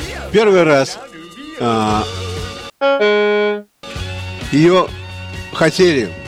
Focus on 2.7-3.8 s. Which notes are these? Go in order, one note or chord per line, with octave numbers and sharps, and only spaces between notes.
C#4
G#3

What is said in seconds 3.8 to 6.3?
ее хотели